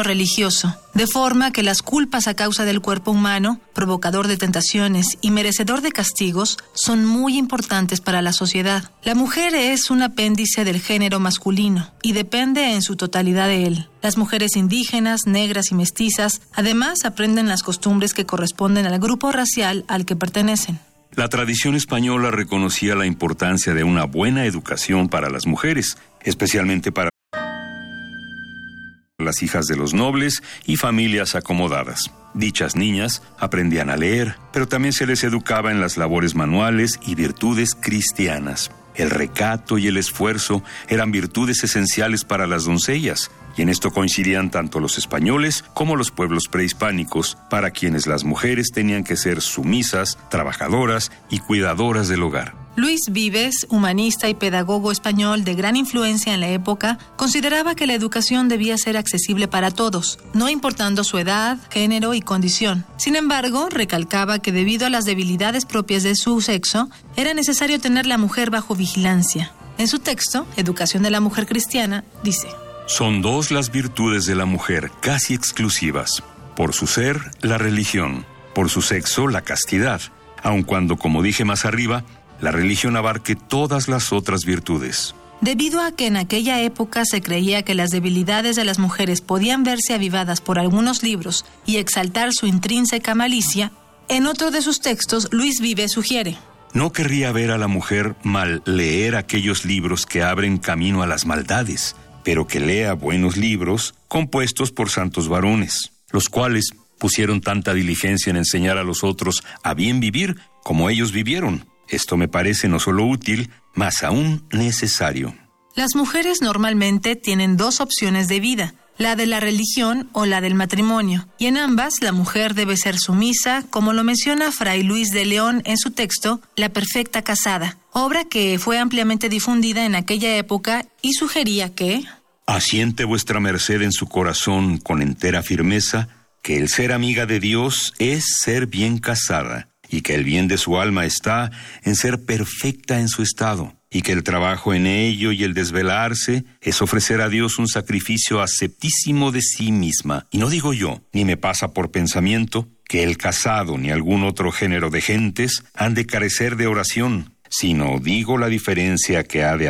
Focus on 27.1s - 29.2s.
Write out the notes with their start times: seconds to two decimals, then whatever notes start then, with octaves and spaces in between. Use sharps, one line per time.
27.33 G1 F2 A#3 D4 D#5 G6 G#6 A#6